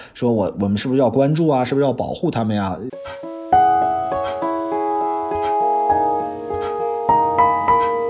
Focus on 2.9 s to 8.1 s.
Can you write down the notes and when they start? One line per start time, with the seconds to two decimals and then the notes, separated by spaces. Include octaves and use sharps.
2.93 C#5
3.23 E4
3.53 G#4 F#5
3.82 E5
4.12 C#5
4.42 E4
4.72 G#4
5.01 E5
5.31 G#4
5.60 A#3
5.90 D#4 G#5
6.20 A#3
6.50 G#4
6.79 A#3
7.09 D#4 A#5
7.38 A#3 B5
7.68 A#4 B5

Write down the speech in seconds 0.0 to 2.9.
说，我我们是不是要关注啊？是不是要保护他们呀？